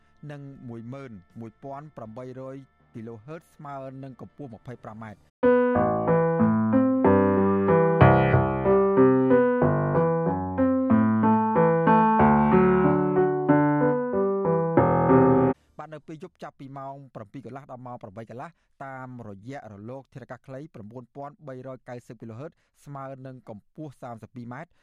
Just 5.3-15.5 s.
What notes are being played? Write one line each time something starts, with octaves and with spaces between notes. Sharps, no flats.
B3
A1
E3
A2
C4
G2
G3
E3
C2
C2
G3
C3
B3
G1
E3
F#2
C4
A2
A3
E3
A3
D2
F#3
D3
F#4
D3
B3
G3
E3
E1
C3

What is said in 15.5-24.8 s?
បាទនៅពេលយប់ចាប់ពីម៉ោង7កន្លះដល់ម៉ោង8កន្លះ តាមរយៈរលកធារកាសខ្លី 9390 kHz ស្មើនឹងកម្ពស់ 32m